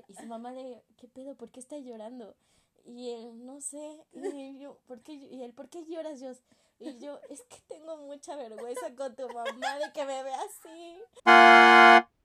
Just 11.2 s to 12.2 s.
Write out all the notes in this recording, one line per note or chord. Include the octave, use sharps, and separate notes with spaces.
A#3 F4 F#5 G#5 C6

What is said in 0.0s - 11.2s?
Y su mamá le, ¿qué pedo? ¿Por qué está llorando? Y él, no sé. Y yo, ¿por qué? Y él, ¿por qué lloras, yo Y yo, es que tengo mucha vergüenza con tu mamá de que me vea así.